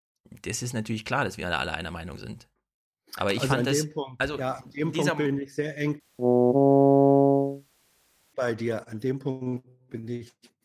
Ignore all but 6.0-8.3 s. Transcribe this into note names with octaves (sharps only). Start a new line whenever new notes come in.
B2
C#3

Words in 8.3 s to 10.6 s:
bei dir. An dem Punkt bin ich